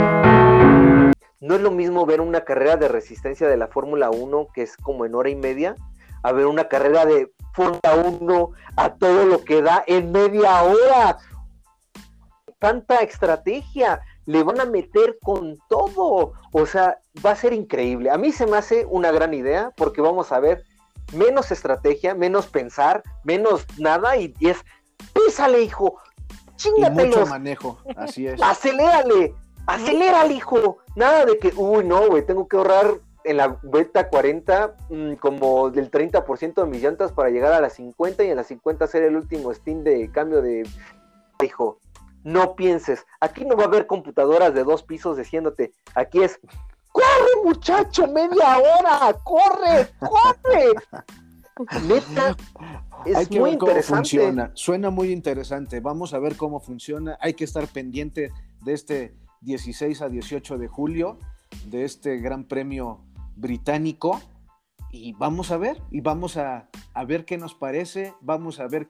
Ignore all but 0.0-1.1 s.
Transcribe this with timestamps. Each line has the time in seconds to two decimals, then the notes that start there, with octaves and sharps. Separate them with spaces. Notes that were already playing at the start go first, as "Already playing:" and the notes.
Already playing: E3 G#3
0.23 B1 B2 A3
0.60 D2 C#3 E3
0.98 C#3